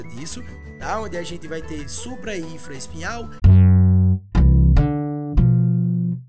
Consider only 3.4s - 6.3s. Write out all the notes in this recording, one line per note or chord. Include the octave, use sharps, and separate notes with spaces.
F#2
C2 E3
D3
B2 F3